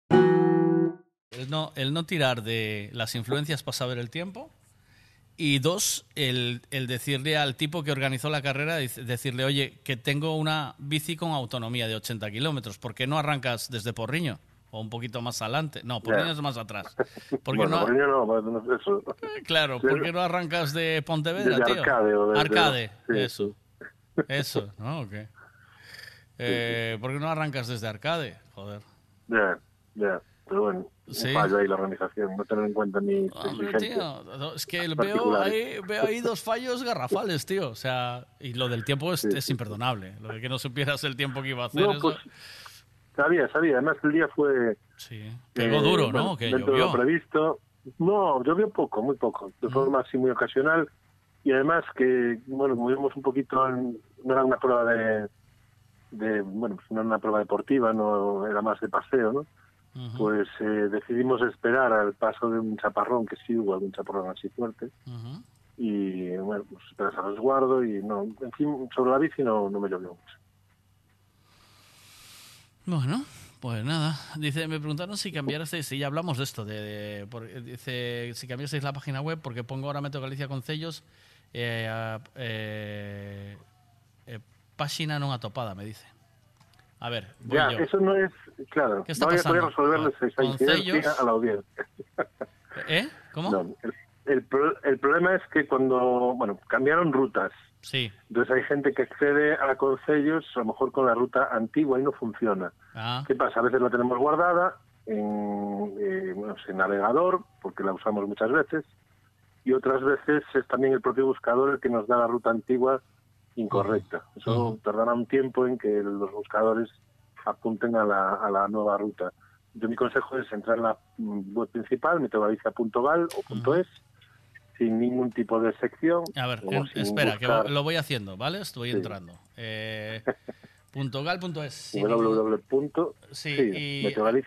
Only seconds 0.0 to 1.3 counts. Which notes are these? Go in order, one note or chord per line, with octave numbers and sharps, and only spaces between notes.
E3 F#3 F#4